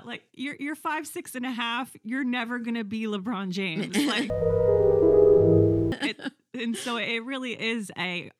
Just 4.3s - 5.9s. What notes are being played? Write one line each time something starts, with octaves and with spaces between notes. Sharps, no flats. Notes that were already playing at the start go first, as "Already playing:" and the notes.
Already playing: G2 E3 B4 D#5
A#4
B4
A#4
G#4
G4
G4
E4
G#4
G4
G#2 E3 E4